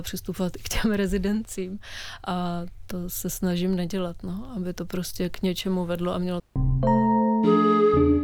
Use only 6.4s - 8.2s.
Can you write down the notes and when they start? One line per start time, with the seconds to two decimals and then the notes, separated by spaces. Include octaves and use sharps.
6.56 D1 C3
6.83 A3 C5 A#5
7.44 F3 D4 G#4
7.94 E2 C#3 D4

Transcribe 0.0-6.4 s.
přistupovat i k těm rezidencím. A to se snažím nedělat, no, aby to prostě k něčemu vedlo a mělo